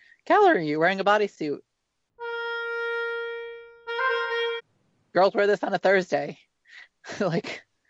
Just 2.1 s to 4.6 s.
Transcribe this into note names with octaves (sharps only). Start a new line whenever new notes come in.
A#4
A#4
C5
A#4
A#4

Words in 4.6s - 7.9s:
Girls wear this on a Thursday." like,